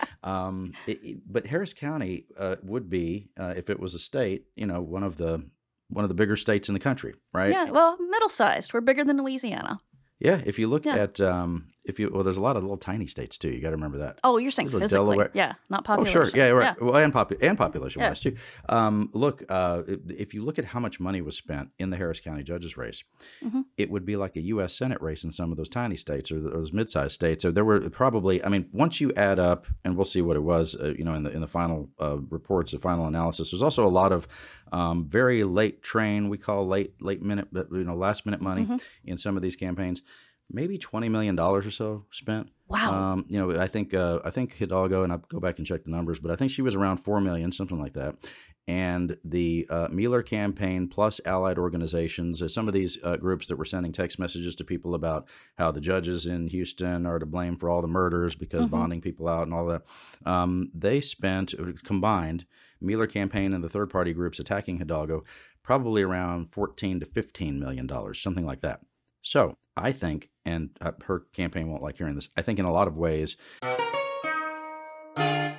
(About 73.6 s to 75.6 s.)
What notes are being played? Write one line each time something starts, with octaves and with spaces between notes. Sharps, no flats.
B2
A#4
C#5
D#4
D3 F4 G#4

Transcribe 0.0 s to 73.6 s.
Um, it, it, but Harris County uh, would be uh, if it was a state, you know, one of the one of the bigger states in the country, right? Yeah, well, middle sized. We're bigger than Louisiana. Yeah, if you look yeah. at um, if you well, there's a lot of little tiny states too. You got to remember that. Oh, you're saying physically, Delaware. yeah, not population. Oh, sure, yeah, right. Yeah. Well, and popu- and population wise too. Um, look, uh, if you look at how much money was spent in the Harris County judges race, mm-hmm. it would be like a U.S. Senate race in some of those tiny states or those mid-sized states. So there were probably, I mean, once you add up, and we'll see what it was, uh, you know, in the in the final uh, reports, the final analysis. There's also a lot of um, very late train, we call late late minute, but you know, last minute money mm-hmm. in some of these campaigns maybe twenty million dollars or so spent. Wow. Um, you know, I think uh, I think Hidalgo, and I'll go back and check the numbers, but I think she was around four million, something like that. And the uh, Mealer campaign plus allied organizations, uh, some of these uh, groups that were sending text messages to people about how the judges in Houston are to blame for all the murders because mm-hmm. bonding people out and all that. Um, they spent combined Mealer campaign and the third party groups attacking Hidalgo probably around 14 to 15 million dollars, something like that. So I think, and uh, her campaign won't like hearing this, I think in a lot of ways,